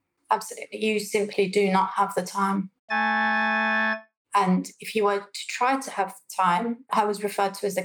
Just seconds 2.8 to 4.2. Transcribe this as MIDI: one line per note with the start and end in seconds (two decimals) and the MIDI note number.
2.90 3.92 57
2.90 3.92 80
2.90 3.92 93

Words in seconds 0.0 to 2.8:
Absolutely. You simply do not have the time.